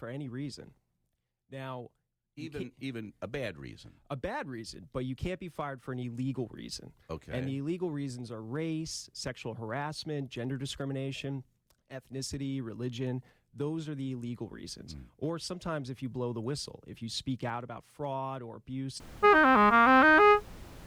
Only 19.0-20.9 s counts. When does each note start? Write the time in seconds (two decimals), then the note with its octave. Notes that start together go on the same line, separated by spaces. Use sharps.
19.24 G#4
19.34 D#4
19.44 C4
19.56 G#3
19.71 A#3
19.87 C4
20.03 D#4
20.19 G#4